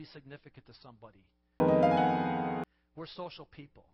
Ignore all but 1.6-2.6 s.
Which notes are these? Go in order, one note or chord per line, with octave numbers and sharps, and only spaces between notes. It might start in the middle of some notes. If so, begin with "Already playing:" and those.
Already playing: F2 D#3 G#3 B3 A#4 B4
D#5
F5
G#5
F#5